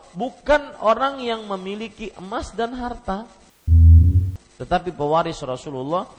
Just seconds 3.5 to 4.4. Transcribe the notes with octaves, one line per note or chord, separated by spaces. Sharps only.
E2
F#2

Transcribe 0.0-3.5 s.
bukan orang yang memiliki emas dan harta,